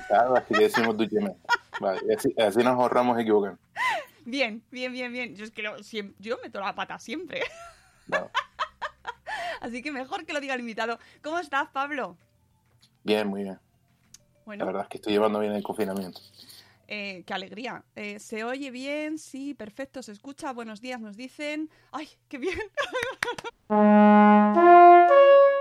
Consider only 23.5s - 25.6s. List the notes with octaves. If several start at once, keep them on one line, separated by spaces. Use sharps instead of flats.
G#3
F4
C#5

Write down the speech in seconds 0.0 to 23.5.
así que decimos Duchement. Vale, así, así nos ahorramos equivocar. Bien, bien, bien, bien. Yo es que lo- siem- yo meto la pata siempre. No. Así que mejor que lo diga el invitado. ¿Cómo estás, Pablo? Bien, muy bien. Bueno, La verdad es que estoy llevando bien el confinamiento. Eh, qué alegría. Eh, ¿Se oye bien? Sí, perfecto, se escucha. Buenos días, nos dicen. ¡Ay, qué bien!